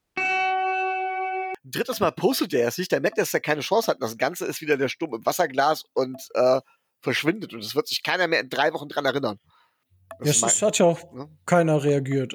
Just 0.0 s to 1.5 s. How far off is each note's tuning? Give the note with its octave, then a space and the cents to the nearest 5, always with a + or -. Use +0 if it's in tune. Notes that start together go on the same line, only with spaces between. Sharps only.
F#4 +30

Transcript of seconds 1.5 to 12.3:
Ein drittes Mal postet er es nicht, der merkt, dass er keine Chance hat. Und das Ganze ist wieder der Sturm im Wasserglas und äh, verschwindet. Und es wird sich keiner mehr in drei Wochen dran erinnern. Das ja, es hat ja auch ne? keiner reagiert.